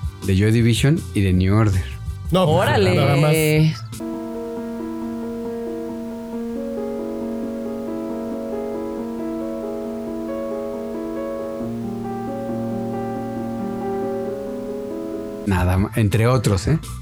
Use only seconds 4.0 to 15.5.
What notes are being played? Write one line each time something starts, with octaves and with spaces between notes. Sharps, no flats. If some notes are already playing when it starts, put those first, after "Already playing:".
Already playing: A#3 E4
A#3
A#4
A#3
E4
A#3
A#4
A#3
E4
A#3
A#4
A#3
C#4
G#4
E4
A#3
C#4
G#4
E4
A#3
C#4
G#4
E4
A#3
E4
C#5
G#4
A#3
E4
C#5
G#4
A#3
E4
C#5
G#4
A#2
G3
G4
C#4
A#2
G3
G4
C#4
A#2
G3
G4
C#4
G#3
B3
G#4
E4
G#3